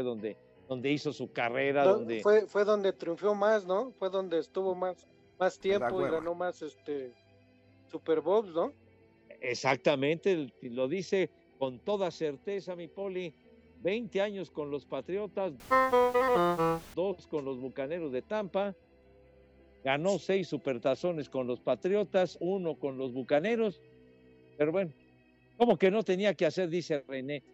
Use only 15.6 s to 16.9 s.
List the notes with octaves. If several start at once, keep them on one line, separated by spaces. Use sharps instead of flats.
C4
B3
B3
C4
B3
F3
E3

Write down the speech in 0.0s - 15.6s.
donde, donde hizo su carrera, No, donde fue, fue donde triunfó más, ¿no? Fue donde estuvo más, más tiempo y ganó más este Super Bowls, ¿no? Exactamente, lo dice con toda certeza mi poli. 20 años con los Patriotas,